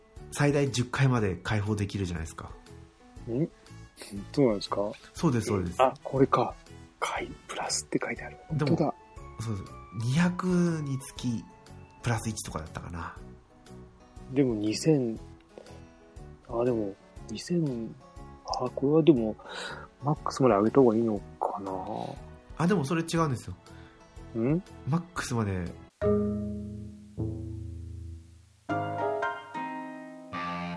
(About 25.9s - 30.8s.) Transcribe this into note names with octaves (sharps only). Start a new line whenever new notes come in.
E2 A2 G#3 G#4 D#5
E2 A2
G#1 G#2 F5 D6 F6
G#4 D5 E5 F5 G#5 A#5
A#5 C6 F6 G6
E3 C4 D#4
F2 D#5 G5 D6